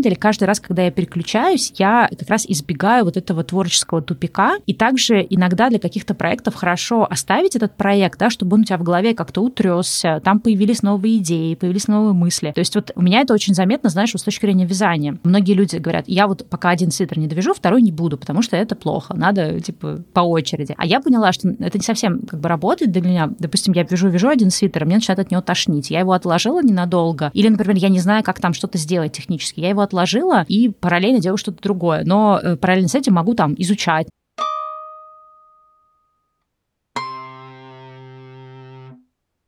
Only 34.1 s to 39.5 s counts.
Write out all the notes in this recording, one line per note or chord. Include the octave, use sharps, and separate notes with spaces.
D#5 D6
C3 C6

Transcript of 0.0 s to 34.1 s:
деле каждый раз, когда я переключаюсь, я как раз избегаю вот этого творческого тупика. И также иногда для каких-то проектов хорошо оставить этот проект, да, чтобы он у тебя в голове как-то утресся, там появились новые идеи, появились новые мысли. То есть вот у меня это очень заметно, знаешь, с точки зрения вязания. Многие люди говорят, я вот пока один свитер не довяжу, второй не буду, потому что это плохо, надо, типа, по очереди. А я поняла, что это не совсем как бы работает для меня. Допустим, я вяжу-вяжу один свитер, а мне начинает от него тошнить. Я его отложила ненадолго. Или, например, я не знаю, как там что-то сделать технически. Я его отложила и параллельно делаю что-то другое. Но э, параллельно с этим могу там изучать